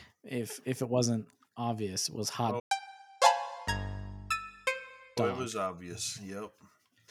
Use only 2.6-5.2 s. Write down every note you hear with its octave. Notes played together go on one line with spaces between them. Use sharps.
G5
C5 C#5 F5 G#5 A5 B5
G1 A#5 G#6
E6 A6 D#7
C5 C#7 D#7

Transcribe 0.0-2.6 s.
if if it wasn't obvious, was hot oh,